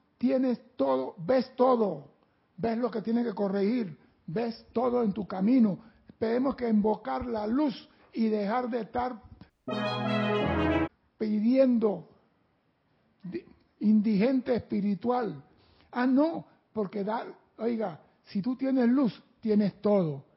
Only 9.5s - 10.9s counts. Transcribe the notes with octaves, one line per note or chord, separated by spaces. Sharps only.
B2 G#3 D#5
G#5
B2 G#3 E5
D#5
G#4
E2 C#3 E3 C#4
D#4
E4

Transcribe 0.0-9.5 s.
tienes todo, ves todo, ves lo que tienes que corregir, ves todo en tu camino. Tenemos que invocar la luz y dejar de estar